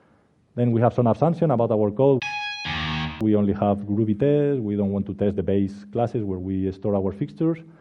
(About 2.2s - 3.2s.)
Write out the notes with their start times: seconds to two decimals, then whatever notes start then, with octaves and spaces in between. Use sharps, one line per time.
2.23 G#5
2.65 D#2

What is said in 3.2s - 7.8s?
We only have Groovy tests. We don't want to test the base classes where we store our fixtures.